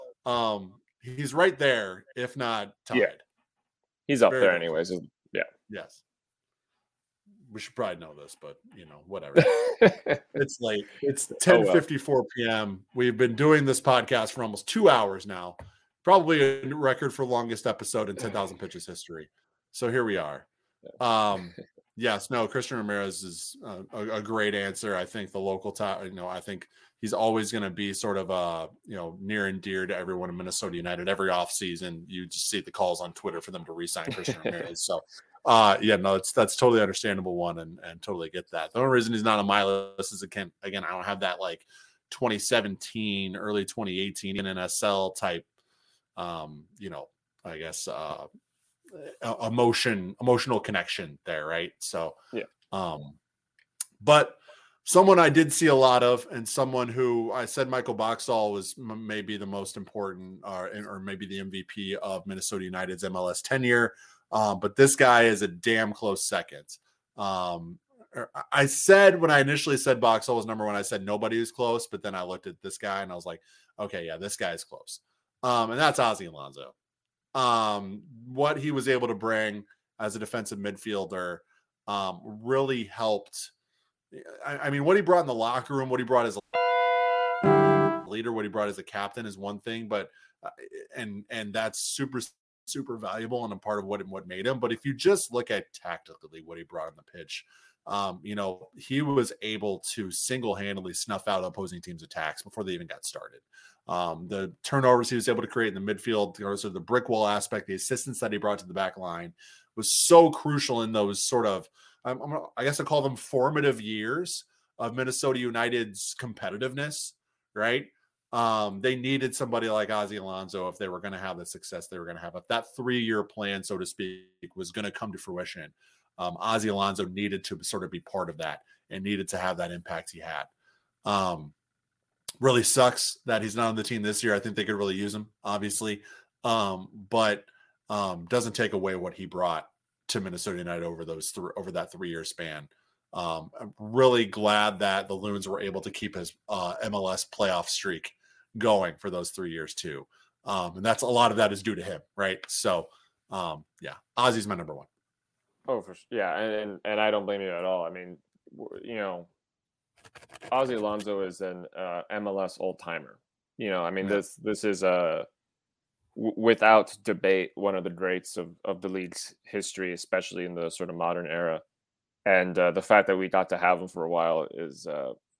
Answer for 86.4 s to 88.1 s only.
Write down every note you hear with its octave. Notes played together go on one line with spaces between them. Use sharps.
B4 F5
G2 D3 F#3 E4 G4